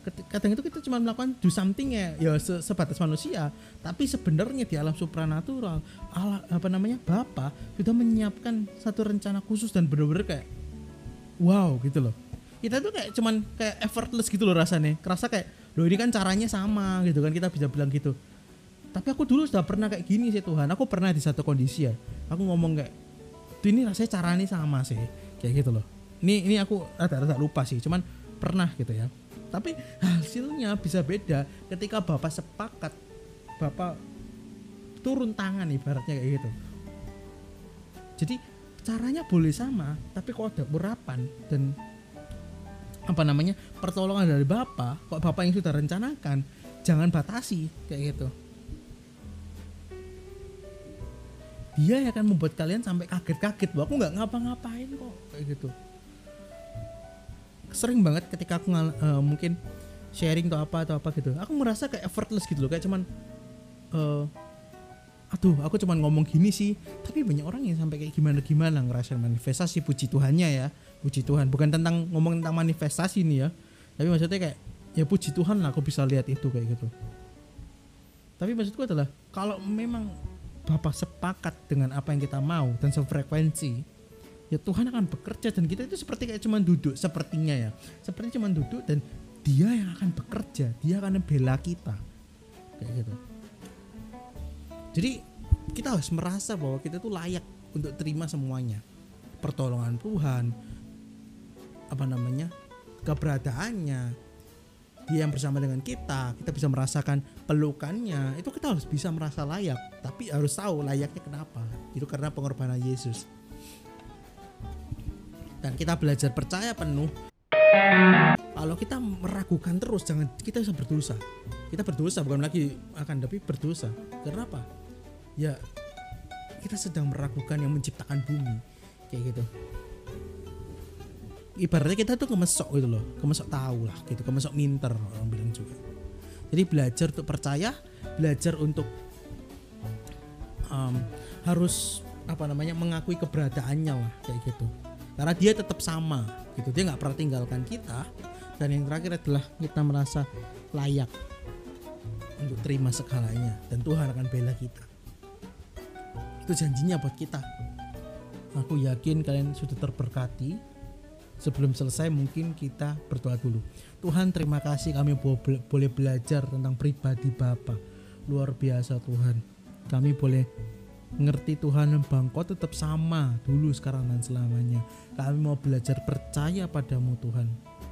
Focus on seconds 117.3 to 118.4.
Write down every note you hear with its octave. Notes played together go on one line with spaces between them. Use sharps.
D#5
G3
F#3
D#2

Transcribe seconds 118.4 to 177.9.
kalau kita meragukan terus jangan kita bisa berdosa. Kita berdosa bukan lagi akan tapi berdosa. Kenapa? Ya kita sedang meragukan yang menciptakan bumi. Kayak gitu. Ibaratnya kita tuh kemesok gitu loh. Kemesok tahu lah gitu. Kemesok minter orang bilang juga. Jadi belajar untuk percaya belajar untuk um, harus apa namanya mengakui keberadaannya lah kayak gitu. Karena dia tetap sama gitu. Dia nggak pernah tinggalkan kita. Dan yang terakhir adalah kita merasa layak untuk terima segalanya. Dan Tuhan akan bela kita itu janjinya buat kita. Aku yakin kalian sudah terberkati. Sebelum selesai mungkin kita berdoa dulu. Tuhan terima kasih kami boleh belajar tentang pribadi Bapa. Luar biasa Tuhan. Kami boleh ngerti Tuhan Bang kau tetap sama dulu sekarang dan selamanya. Kami mau belajar percaya padamu Tuhan.